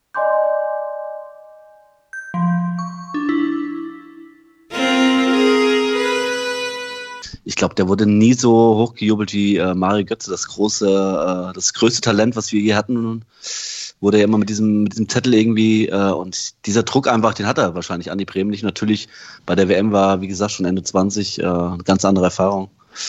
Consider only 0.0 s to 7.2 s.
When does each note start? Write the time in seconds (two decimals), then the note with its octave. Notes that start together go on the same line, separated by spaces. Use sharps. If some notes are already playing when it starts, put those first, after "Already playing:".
0.15 D5 D#5 G#5 C6 D6 G6
2.13 G6
2.34 F3
2.79 C#6
3.14 D4
3.29 E4
4.72 C4 F4 A#4
5.28 G#4 A#4
5.97 B4